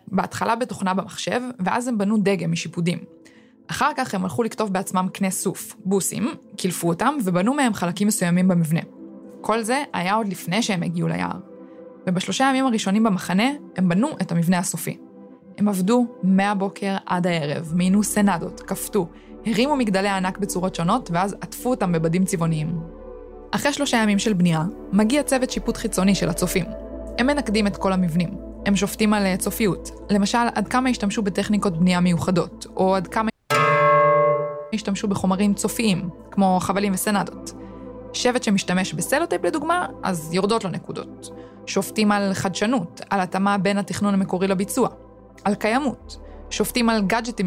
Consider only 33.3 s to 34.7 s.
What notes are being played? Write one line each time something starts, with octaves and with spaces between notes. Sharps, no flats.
D3 D#3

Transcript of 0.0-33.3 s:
בהתחלה בתוכנה במחשב, ואז הם בנו דגם משיפודים. אחר כך הם הלכו לחטוב בעצמם קנה סוף, בוסים, קילפו אותם ובנו מהם חלקים מסוימים במבנה. כל זה היה עוד לפני שהם הגיעו ליער. ובשלושה הימים הראשונים במחנה, הם בנו את המבנה הסופי. הם עבדו מהבוקר עד הערב, מיינו סנדות, כפתו, הרימו מגדלי ענק בצורות שונות, ואז עטפו אותם בבדים צבעוניים. אחרי שלושה ימים של בנייה, מגיע צוות שיפוט חיצוני של הצופים. הם מנקדים את כל המבנים. הם שופטים על צופיות, למשל עד כמה השתמשו בטכניקות בנייה מיוחדות, או עד כמה